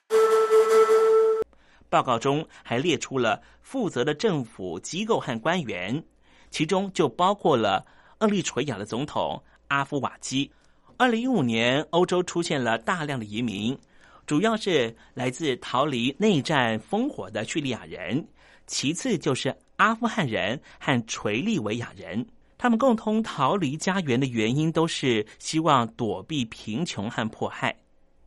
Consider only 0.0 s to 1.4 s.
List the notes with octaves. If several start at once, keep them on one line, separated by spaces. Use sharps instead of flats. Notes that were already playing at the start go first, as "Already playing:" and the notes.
A4
A4
A4
A4
A4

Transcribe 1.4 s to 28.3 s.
报告中还列出了负责的政府机构和官员，其中就包括了厄立垂亚的总统阿夫瓦基。二零一五年，欧洲出现了大量的移民，主要是来自逃离内战烽火的叙利亚人，其次就是阿富汗人和垂利维亚人。他们共同逃离家园的原因，都是希望躲避贫穷和迫害。